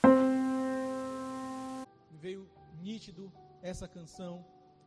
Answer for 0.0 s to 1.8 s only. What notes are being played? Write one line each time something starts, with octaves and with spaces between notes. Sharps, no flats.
C4 C5